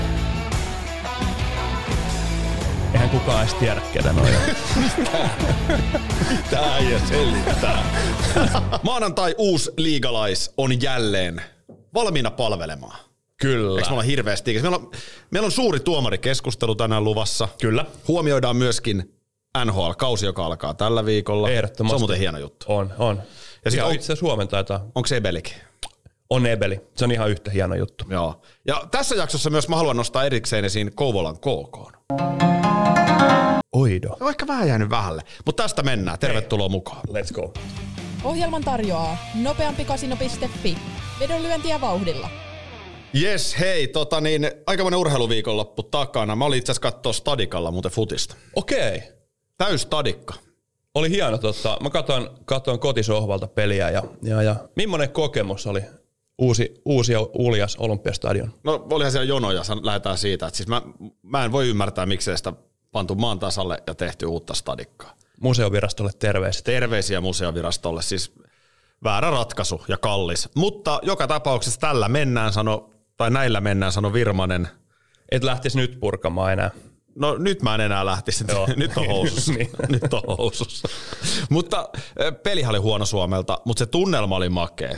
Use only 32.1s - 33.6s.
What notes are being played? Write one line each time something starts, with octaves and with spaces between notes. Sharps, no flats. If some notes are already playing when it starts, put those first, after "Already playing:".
Already playing: C#3
F3
F3
G#3
F3
F4
F3 D#4
C#4
G#3 C4